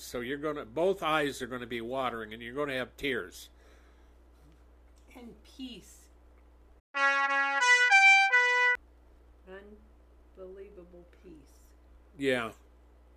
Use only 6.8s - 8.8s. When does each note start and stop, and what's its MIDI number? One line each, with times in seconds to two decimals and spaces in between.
6.96 7.25 61
7.28 7.57 61
7.60 7.84 71
7.91 8.26 79
8.32 8.73 71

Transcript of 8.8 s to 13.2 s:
Unbelievable peace. Yeah.